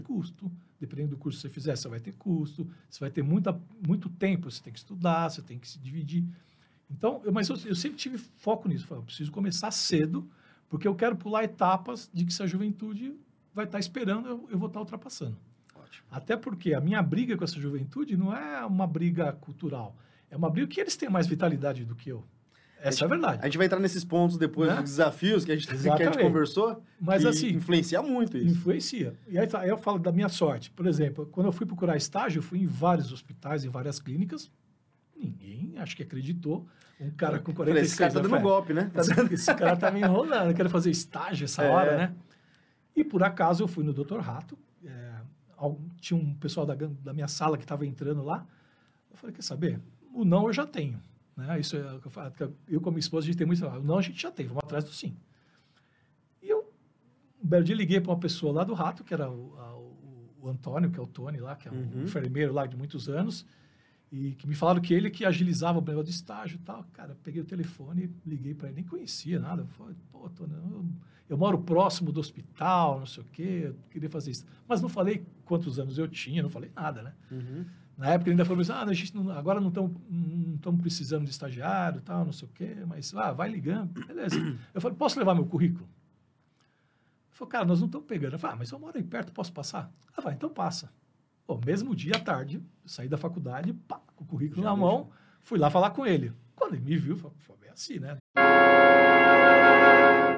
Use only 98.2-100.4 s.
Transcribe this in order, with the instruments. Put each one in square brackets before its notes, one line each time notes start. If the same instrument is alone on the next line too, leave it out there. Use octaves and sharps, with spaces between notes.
[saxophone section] F2 G#2 C#3 F#3 C#5 F5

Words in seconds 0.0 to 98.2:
custo. Dependendo do curso que você fizer, você vai ter custo. Você vai ter muita, muito tempo. Você tem que estudar, você tem que se dividir. Então, eu, mas eu, eu, sempre tive foco nisso. Eu preciso começar cedo, porque eu quero pular etapas de que se a juventude vai estar esperando, eu, eu vou estar ultrapassando. Ótimo. Até porque a minha briga com essa juventude não é uma briga cultural. É uma briga que eles têm mais vitalidade do que eu. Essa gente, é a verdade. A gente vai entrar nesses pontos depois né? dos desafios que a gente, que a gente conversou. Mas assim. Influencia muito isso. Influencia. E aí, aí eu falo da minha sorte. Por exemplo, quando eu fui procurar estágio, eu fui em vários hospitais, em várias clínicas. Ninguém, acho que acreditou. Um cara com 46 Esse cara tá dando golpe, né? Tá dando... Esse cara tá me enrolando. Eu quero fazer estágio essa é. hora, né? E por acaso eu fui no Dr. Rato. É, tinha um pessoal da, da minha sala que estava entrando lá. Eu falei, quer saber? O não eu já tenho. Né? Isso é eu falo. Eu com a minha esposa, a gente tem muito. Não a gente já tem, vamos atrás do sim. E eu, um belo dia, liguei para uma pessoa lá do Rato, que era o, a, o, o, Antônio, que é o Tony lá, que é um uhum. enfermeiro lá de muitos anos. E que me falaram que ele que agilizava o negócio de estágio e tal. Cara, peguei o telefone, liguei para ele, nem conhecia nada. Falei, pô, tô, eu, eu, moro próximo do hospital, não sei o quê, eu queria fazer isso. Mas não falei quantos anos eu tinha, não falei nada, né? Uhum. Na época ele ainda falou assim, ah, a gente não, agora não estamos não precisando de estagiário tal, não sei o quê, mas ah, vai ligando, beleza. Eu falei, posso levar meu currículo? Ele falou, cara, nós não estamos pegando. Eu falei, ah, mas eu moro aí perto, posso passar? Ah, vai, então passa. Pô, mesmo dia à tarde, saí da faculdade, pá, com o currículo Já na mão, fui lá falar com ele. Quando ele me viu, falou, é assim, né?